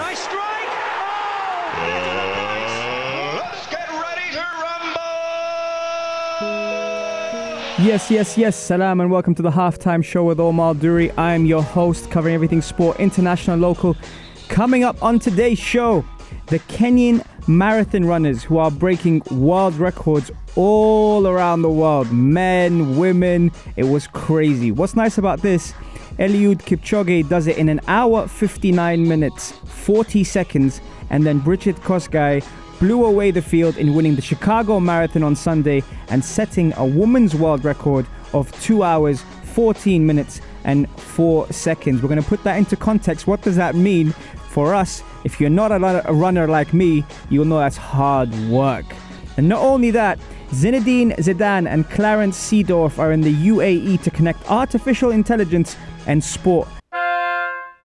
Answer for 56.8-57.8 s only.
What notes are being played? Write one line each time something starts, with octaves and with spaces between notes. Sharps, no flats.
F4 C5 F5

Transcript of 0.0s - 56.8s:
Nice strike! Oh! Let's get ready to rumble! Yes, yes, yes. Salam and welcome to the halftime show with Omar Duri. I am your host, covering everything sport, international, local. Coming up on today's show, the Kenyan marathon runners who are breaking world records all around the world men, women. It was crazy. What's nice about this? Eliud Kipchoge does it in an hour 59 minutes 40 seconds, and then Brigid Kosgei blew away the field in winning the Chicago Marathon on Sunday and setting a woman's world record of 2 hours 14 minutes and 4 seconds. We're going to put that into context. What does that mean for us? If you're not a runner like me, you'll know that's hard work. And not only that, Zinedine Zidane and Clarence Seedorf are in the UAE to connect artificial intelligence and sport.